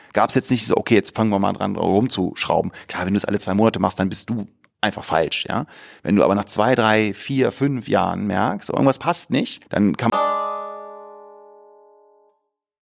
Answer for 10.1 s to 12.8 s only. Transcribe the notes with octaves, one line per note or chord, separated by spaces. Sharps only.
G#3 D4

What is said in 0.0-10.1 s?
Gab es jetzt nicht so, okay, jetzt fangen wir mal dran rumzuschrauben. Klar, wenn du es alle zwei Monate machst, dann bist du einfach falsch, ja. Wenn du aber nach zwei, drei, vier, fünf Jahren merkst, irgendwas passt nicht, dann kann